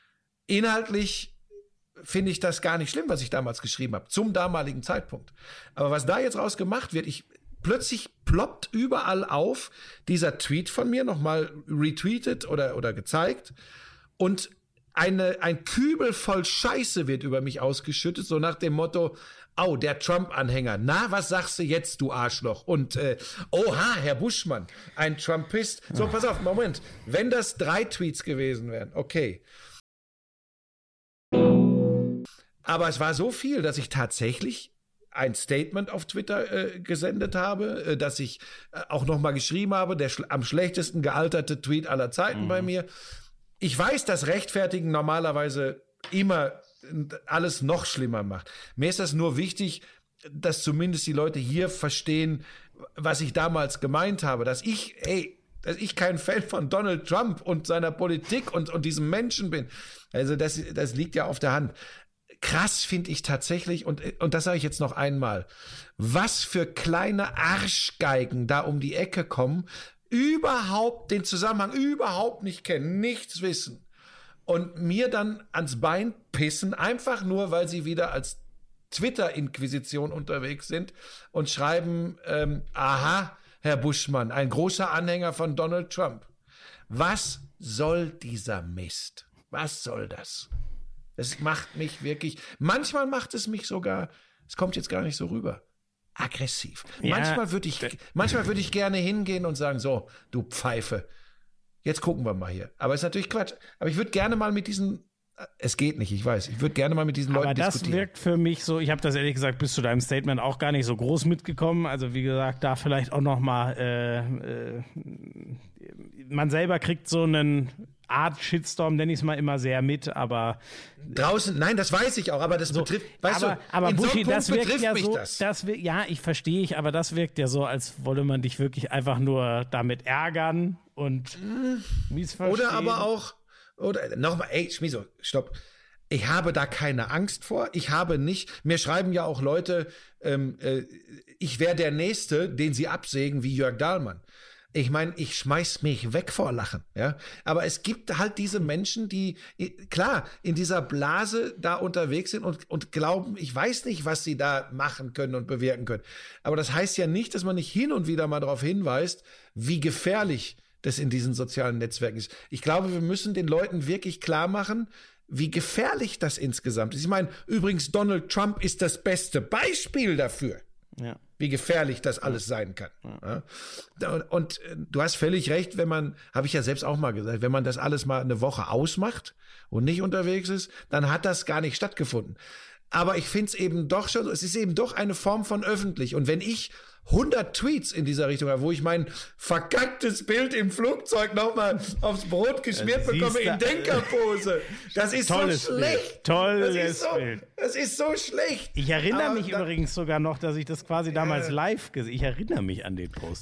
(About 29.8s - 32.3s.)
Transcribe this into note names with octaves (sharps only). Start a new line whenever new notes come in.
B2 E3 F#3 G#3 B3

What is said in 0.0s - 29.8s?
Inhaltlich finde ich das gar nicht schlimm, was ich damals geschrieben habe, zum damaligen Zeitpunkt. Aber was da jetzt raus gemacht wird, ich, plötzlich ploppt überall auf dieser Tweet von mir nochmal retweetet oder, oder gezeigt und eine, ein Kübel voll Scheiße wird über mich ausgeschüttet, so nach dem Motto, oh, der Trump-Anhänger, na, was sagst du jetzt, du Arschloch? Und, äh, oha, Herr Buschmann, ein Trumpist. So, pass auf, Moment, wenn das drei Tweets gewesen wären, okay.